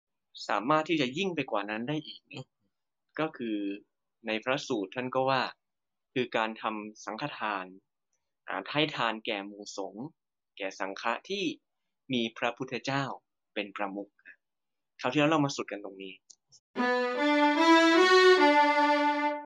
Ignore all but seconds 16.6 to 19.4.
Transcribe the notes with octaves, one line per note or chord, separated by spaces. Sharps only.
B3
D4
E4
F#4
D4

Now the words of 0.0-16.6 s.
สามารถที่จะยิ่งไปกว่านั้นได้อีกเนี่ยก็คือในพระสูตรท่านก็ว่าคือการทำสังฆทานให้ทานแก่หมู่สงฆ์แก่สังฆะที่มีพระพุทธเจ้าเป็นประมุขคราวที่แล้วเรามาสุดกันตรงนี้